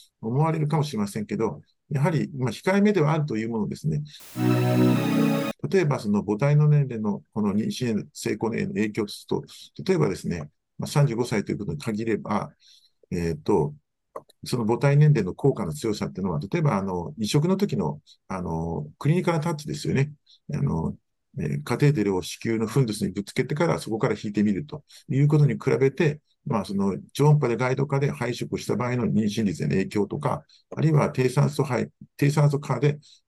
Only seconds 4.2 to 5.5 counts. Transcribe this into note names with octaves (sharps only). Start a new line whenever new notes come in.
B2 F#3 B3 D#4 E6
D#3 A3 C#4 D#6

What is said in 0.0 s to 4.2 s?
思われるかもしれませんけど、やはり、まあ、控えめではあるというものですね。